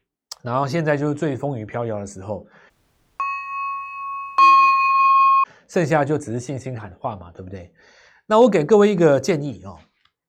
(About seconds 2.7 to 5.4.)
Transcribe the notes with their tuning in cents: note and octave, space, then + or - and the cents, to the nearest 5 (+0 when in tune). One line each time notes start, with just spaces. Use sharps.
C#6 -10
C#6 -40